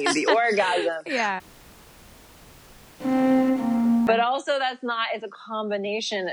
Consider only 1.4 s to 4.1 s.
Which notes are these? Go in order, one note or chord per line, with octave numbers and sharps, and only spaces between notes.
C4
A#3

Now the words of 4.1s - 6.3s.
but also that's not, it's a combination.